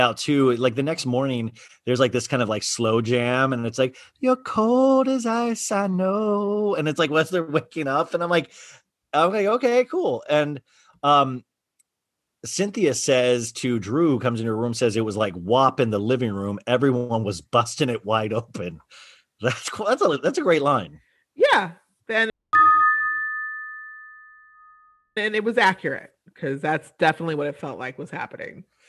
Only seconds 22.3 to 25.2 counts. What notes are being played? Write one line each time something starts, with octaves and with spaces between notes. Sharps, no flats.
D#6 A6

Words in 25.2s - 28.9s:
and it was accurate because that's definitely what it felt like was happening.